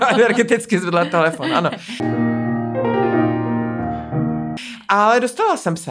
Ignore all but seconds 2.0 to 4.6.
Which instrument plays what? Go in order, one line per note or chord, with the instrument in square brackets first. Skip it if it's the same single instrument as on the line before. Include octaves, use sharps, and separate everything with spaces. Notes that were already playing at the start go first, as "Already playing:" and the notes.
Already playing: [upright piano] A#2 D#4 G4
A#3
A#2
A#3 C5
A#4
G4
F4
A#2 D#4
A#3
D#2
D#3 A#3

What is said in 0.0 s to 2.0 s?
energeticky zvedla telefon, ano.